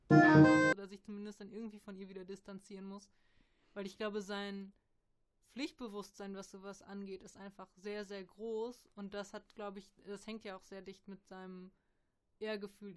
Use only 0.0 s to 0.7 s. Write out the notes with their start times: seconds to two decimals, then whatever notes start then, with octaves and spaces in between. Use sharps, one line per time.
0.10 D#3 F4
0.27 D#4
0.35 D#3
0.43 C5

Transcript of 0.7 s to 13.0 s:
oder sich zumindest dann irgendwie von ihr wieder distanzieren muss. Weil ich glaube, sein Pflichtbewusstsein, was sowas angeht, ist einfach sehr, sehr groß. Und das hat, glaube ich, das hängt ja auch sehr dicht mit seinem Ehrgefühl